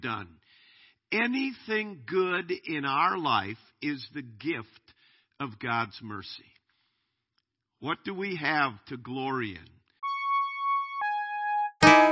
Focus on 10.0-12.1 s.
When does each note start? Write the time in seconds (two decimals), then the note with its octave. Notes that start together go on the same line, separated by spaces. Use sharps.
10.03 C#6
11.01 G#5
11.83 D#4 E4 G#5 D6